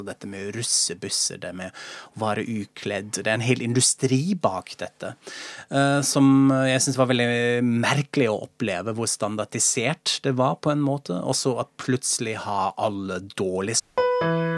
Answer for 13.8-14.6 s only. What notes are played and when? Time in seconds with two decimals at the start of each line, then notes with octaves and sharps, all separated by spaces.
13.98 B4
14.21 E3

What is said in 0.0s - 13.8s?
dette med russebusser, det med å være ukledd. Det er en hel industri bak dette. Som jeg syns var veldig merkelig å oppleve, hvor standardisert det var på en måte. Også at plutselig har alle dårlig